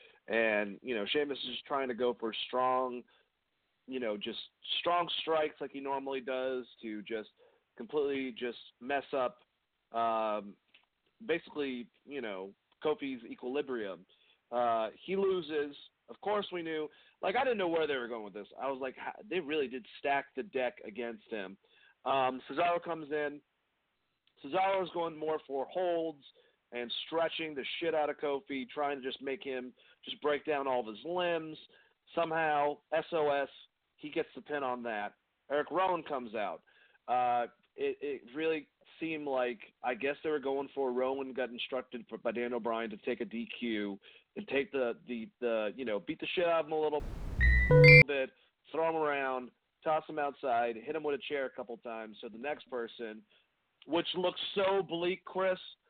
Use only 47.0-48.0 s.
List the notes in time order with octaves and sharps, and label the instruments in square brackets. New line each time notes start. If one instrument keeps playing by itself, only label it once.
[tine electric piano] B1 A#6 B6
D3 B4
[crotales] C7 D7